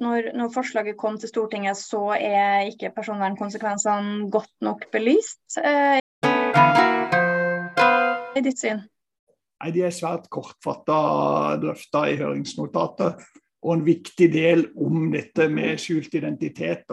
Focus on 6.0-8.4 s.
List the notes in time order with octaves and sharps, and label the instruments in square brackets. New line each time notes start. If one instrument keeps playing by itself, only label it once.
[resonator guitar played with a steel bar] A3 B3 C#4
[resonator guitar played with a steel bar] D3 E3 B3 [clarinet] F5
[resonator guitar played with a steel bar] A#3 E4 F#4
[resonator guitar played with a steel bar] F3 [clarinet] C5
[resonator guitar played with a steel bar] B3 B4 C5 [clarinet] F5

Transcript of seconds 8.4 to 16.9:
i ditt syn? Nei, De er svært kortfatta drøfta i høringsnotatet. Og en viktig del om dette med skjult identitet